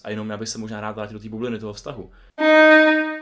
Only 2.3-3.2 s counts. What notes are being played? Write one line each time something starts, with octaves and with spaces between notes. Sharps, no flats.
D#4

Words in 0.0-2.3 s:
A jenom já bych se možná rád vrátil do té bubliny toho vztahu,